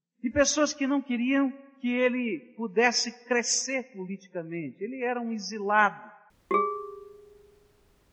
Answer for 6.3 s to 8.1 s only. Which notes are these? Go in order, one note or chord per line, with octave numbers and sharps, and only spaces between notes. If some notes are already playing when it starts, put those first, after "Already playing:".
G4 G#4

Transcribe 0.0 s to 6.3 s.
de pessoas que não queriam que ele pudesse crescer politicamente. Ele era um exilado,